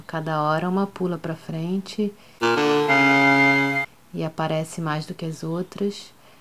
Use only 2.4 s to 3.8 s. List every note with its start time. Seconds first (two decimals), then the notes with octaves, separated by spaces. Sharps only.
2.42 A#2
2.57 D3
2.89 C#3 C7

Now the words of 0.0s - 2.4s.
Cada hora uma pula para frente